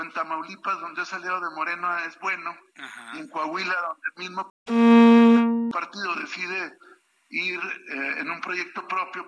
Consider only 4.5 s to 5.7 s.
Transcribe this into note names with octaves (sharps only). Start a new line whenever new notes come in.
A#3